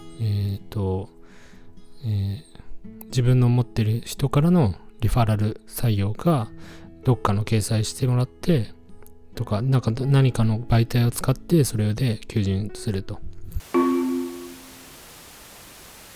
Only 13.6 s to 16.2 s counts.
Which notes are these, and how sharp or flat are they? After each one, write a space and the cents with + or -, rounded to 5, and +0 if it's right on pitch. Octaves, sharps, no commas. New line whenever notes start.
C4 +0 F4 +0